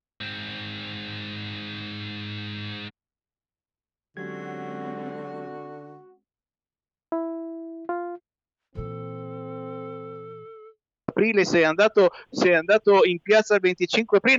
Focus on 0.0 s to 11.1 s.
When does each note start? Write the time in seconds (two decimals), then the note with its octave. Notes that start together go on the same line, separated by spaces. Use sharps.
0.21 G#2 C4
4.17 D3 F#3 G#3 C4 C#4 F#4 G4 G#6
7.12 E4
7.89 F4
8.75 A#2 E3 C4 A4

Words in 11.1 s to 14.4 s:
aprile? Sei andato, sei andato in piazza il 25 aprile?